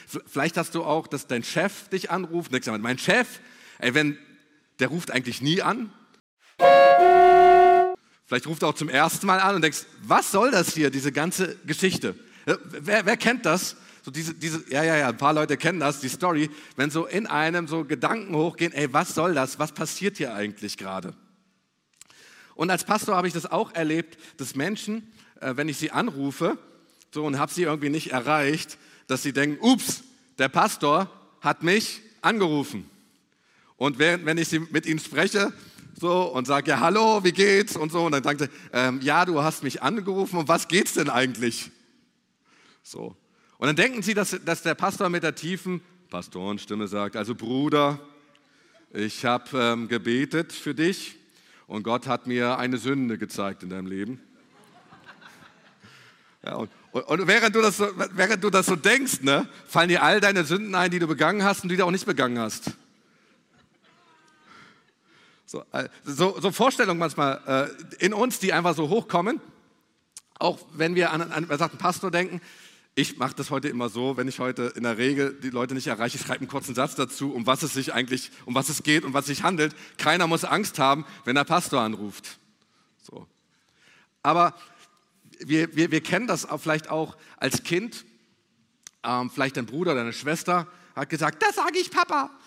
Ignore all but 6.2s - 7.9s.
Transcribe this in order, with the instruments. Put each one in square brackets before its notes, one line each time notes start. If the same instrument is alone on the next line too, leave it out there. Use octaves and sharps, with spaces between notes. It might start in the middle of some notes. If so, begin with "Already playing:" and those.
[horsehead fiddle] C#5 [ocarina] F5
[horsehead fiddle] F#4